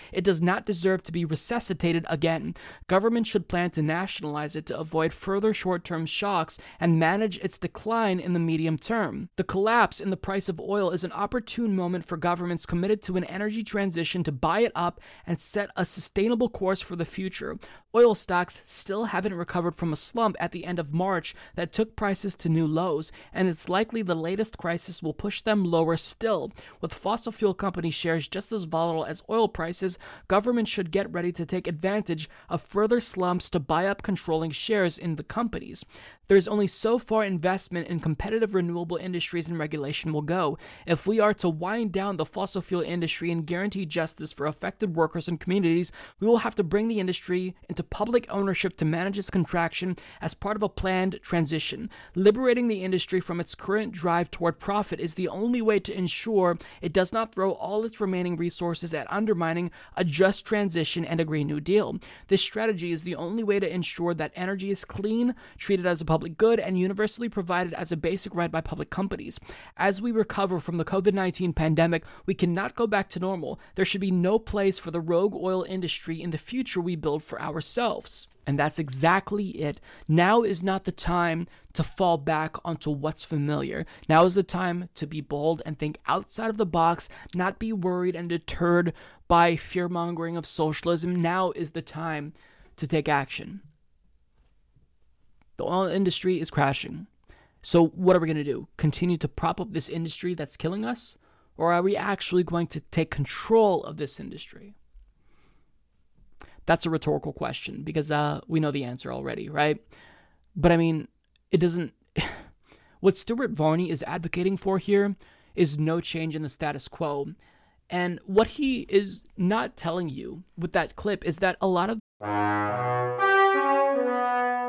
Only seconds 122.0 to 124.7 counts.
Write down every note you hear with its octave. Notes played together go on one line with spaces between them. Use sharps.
G#2
B2
G4
C#4
B3